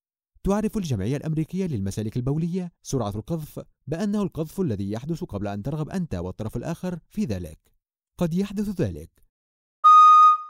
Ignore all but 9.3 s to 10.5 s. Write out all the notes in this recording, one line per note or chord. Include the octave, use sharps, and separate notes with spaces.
D#6